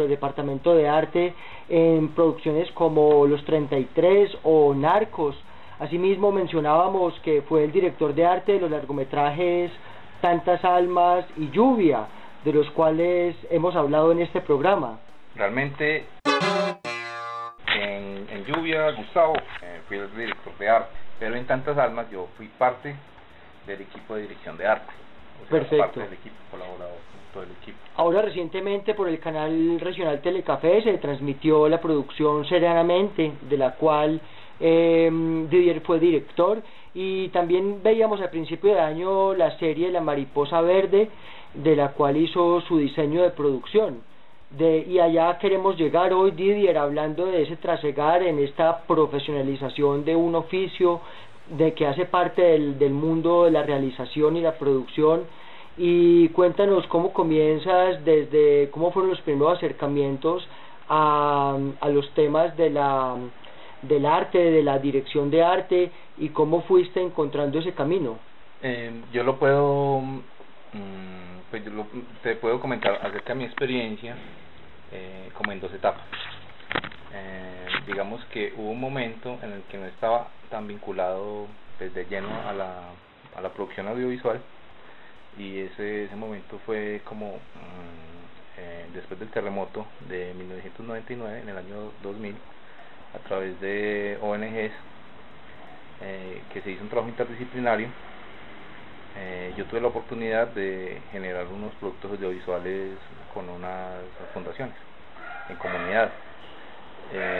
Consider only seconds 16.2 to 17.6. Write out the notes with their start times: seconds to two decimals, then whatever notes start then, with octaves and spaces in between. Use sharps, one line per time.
16.25 C#4 G#4 B4
16.40 F3 G3
16.85 A#2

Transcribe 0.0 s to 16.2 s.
del Departamento de Arte en producciones como Los 33 o Narcos. Asimismo mencionábamos que fue el director de arte de los largometrajes Tantas Almas y Lluvia, de los cuales hemos hablado en este programa. Realmente